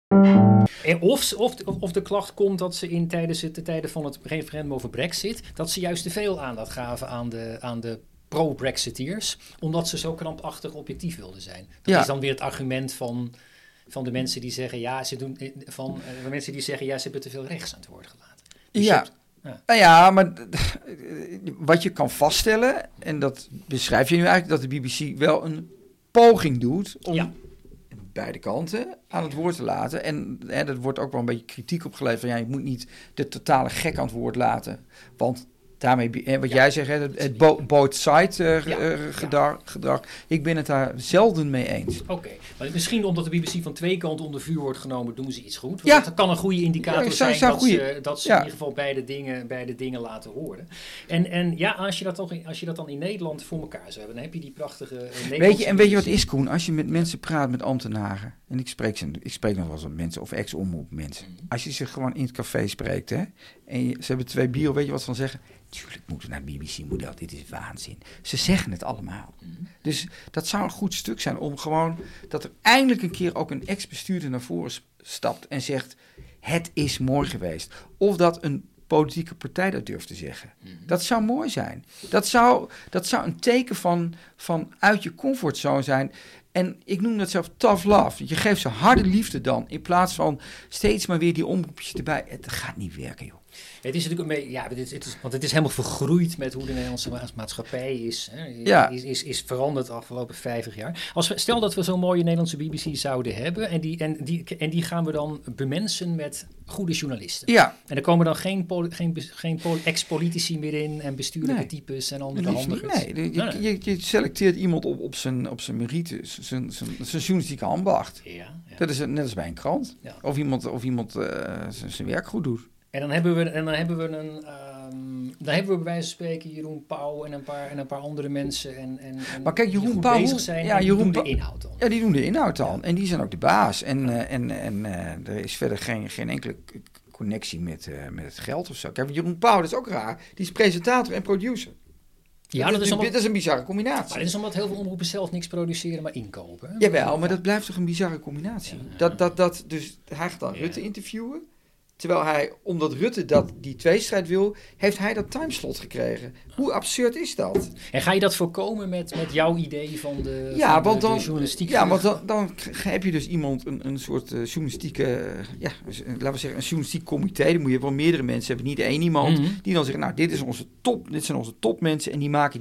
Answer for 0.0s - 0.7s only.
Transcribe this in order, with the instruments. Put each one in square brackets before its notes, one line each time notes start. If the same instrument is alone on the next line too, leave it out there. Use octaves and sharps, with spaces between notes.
[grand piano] G3
A2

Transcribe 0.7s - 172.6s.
en of, of, of de klacht komt dat ze in tijdens het, de tijden van het referendum over Brexit, dat ze juist te veel aandacht gaven aan de, aan de pro-Brexiteers, omdat ze zo krampachtig objectief wilden zijn. Dat Ja. is dan weer het argument van, van de mensen die zeggen, ja, ze doen, eh, van eh, de mensen die zeggen, ja, ze hebben te veel rechts aan het woord gelaten. Dus Ja. hebt- ja. Nou ja, maar wat je kan vaststellen, en dat beschrijf je nu eigenlijk, dat de BBC wel een poging doet om Ja. beide kanten aan het woord te laten. En hè, er wordt ook wel een beetje kritiek op geleverd van ja, je moet niet de totale gek aan het woord laten. Want daarmee, wat Ja. jij zegt, het, het bo- both side eh, Ja. eh, gedrag, ik ben het daar zelden mee eens. Oké, maar misschien omdat de BBC van twee kanten onder vuur wordt genomen, doen ze iets goed. Want Ja. Dat kan een goede indicator zou- zijn zou dat, goeie- ze, dat ze in ieder geval beide dingen, beide dingen laten horen. En, en ja, als je, dat toch, als je dat dan in Nederland voor elkaar zou hebben, dan heb je die prachtige eh, Weet je, en weet je wat is, Koen? Als je met mensen praat, met ambtenaren, en ik spreek, ze, ik spreek nog wel eens met mensen, of ex-omroep mensen. Mhm. Als je ze gewoon in het café spreekt, hè, en je- ze hebben twee bier, weet je wat ze dan zeggen? Tuurlijk moeten we naar BBC-model, dit is waanzin. Ze zeggen het allemaal. Mhm. Dus dat zou een goed stuk zijn om gewoon, dat er eindelijk een keer ook een ex-bestuurder naar voren stapt en zegt, het is mooi geweest. Of dat een politieke partij dat durft te zeggen. Mhm. Dat zou mooi zijn. Dat zou, dat zou een teken van, van uit je comfortzone zijn. En ik noem dat zelf tough love. Je geeft ze harde liefde dan. In plaats van steeds maar weer die omroepjes erbij. Het gaat niet werken, joh. Het is natuurlijk een beetje, ja, het is, het is, want het is helemaal vergroeid met hoe de Nederlandse ma- maatschappij is. Hè, Ja. is, is, is veranderd de afgelopen 50 jaar. Als we, stel dat we zo'n mooie Nederlandse BBC zouden hebben en die, en, die, en die gaan we dan bemensen met goede journalisten. Ja, En er komen dan geen, poli- geen, geen poli- ex-politici meer in en bestuurlijke Nee. types en andere handigers. Nee, je, je, selecteert iemand op, op zijn, op zijn merites, zijn, zijn, zijn journalistieke ambacht. Ja, ja. Dat is net als bij een krant. Ja. Of iemand, of iemand eh, zijn, zijn werk goed doet. En dan hebben we, en dan hebben we een, ehm, dan hebben we bij wijze van spreken Jeroen Pauw en een paar, en een paar andere mensen. En, en, en Maar kijk, Jeroen Pauw- ja, die doen de inhoud dan. Ja, die doen de inhoud dan. En die zijn ook de baas. En, eh, en, en eh, er is verder geen, geen enkele connectie met, eh, met het geld of zo. Kijk, Jeroen Pauw, dat is ook raar. Die is presentator en producer. Ja, dat is, omdat, dit is een bizarre combinatie. maar dit is omdat heel veel omroepen zelf niks produceren, maar inkopen. hè? Jawel, maar dat blijft toch een bizarre combinatie. Dat, dat, dat, dus hij gaat dan. Rutte interviewen. Terwijl hij, omdat Rutte dat, die tweestrijd wil, heeft hij dat timeslot gekregen. Hoe absurd is dat? En ga je dat voorkomen met, met jouw idee van de, Ja, van want de dan, journalistiek? ja, want dan, heb je dus iemand, een, een soort eh, journalistieke, eh, ja, laten we zeggen, een journalistiek comité. Dan moet je wel meerdere mensen hebben, niet één iemand. Mhm. Die dan zeggen, nou, dit, is onze top, dit zijn onze topmensen en die maken